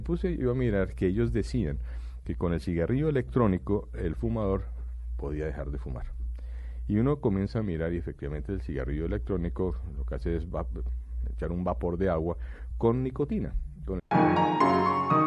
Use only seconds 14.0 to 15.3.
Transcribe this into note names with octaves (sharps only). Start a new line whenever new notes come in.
F#1 F2 D#3 G#5
A#5
F#2 C#3 F#3 C6
C#6
D#3 D#6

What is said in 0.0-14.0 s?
puse yo a mirar que ellos decían que con el cigarrillo electrónico el fumador podía dejar de fumar. Y uno comienza a mirar y efectivamente el cigarrillo electrónico lo que hace es echar un vapor de agua con nicotina con